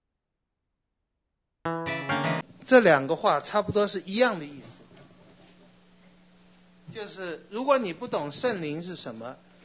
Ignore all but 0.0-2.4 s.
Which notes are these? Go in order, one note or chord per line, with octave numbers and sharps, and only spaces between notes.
E3
C#3 D5 E5
D3 A#3 C#4 F5 G5
C#3 E3 G#3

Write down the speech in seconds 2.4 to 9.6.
这两个话差不多是一样的意思。就是如果你不懂圣灵是什么，